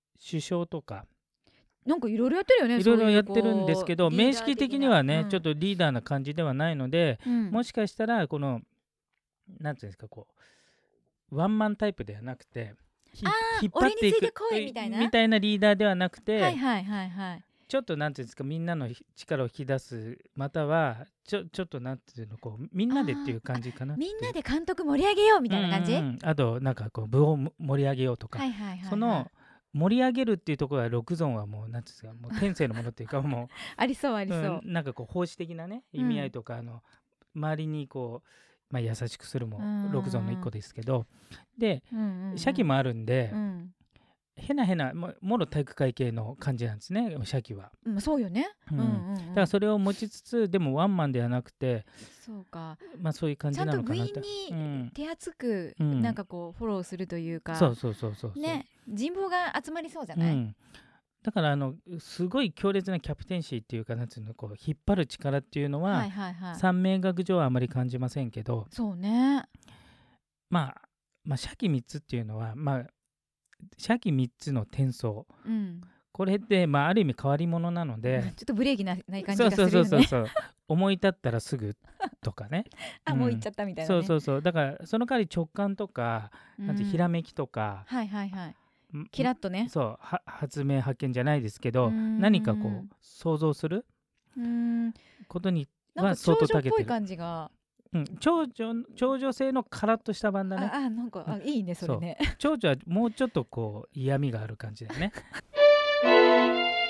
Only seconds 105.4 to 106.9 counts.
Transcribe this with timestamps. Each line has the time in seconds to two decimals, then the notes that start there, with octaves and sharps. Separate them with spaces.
105.56 D5
106.04 B3 F4 A4 E5
106.51 F5